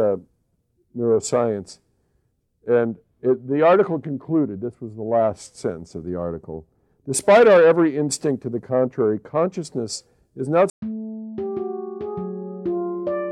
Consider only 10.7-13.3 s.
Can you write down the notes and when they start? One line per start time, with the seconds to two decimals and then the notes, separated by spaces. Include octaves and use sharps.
10.82 A3
11.38 G4
11.57 F#4
12.01 G#4
12.17 F#3
12.66 F4
13.07 D5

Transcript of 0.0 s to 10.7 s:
uh, neuroscience. And it, the article concluded this was the last sentence of the article. Despite our every instinct to the contrary, consciousness is not